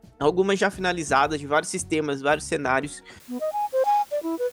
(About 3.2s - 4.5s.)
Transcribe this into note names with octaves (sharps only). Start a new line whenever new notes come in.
B3
D#5
G#5
C5
G#5
D5
E4
B4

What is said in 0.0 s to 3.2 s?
algumas já finalizadas, de vários sistemas, vários cenários,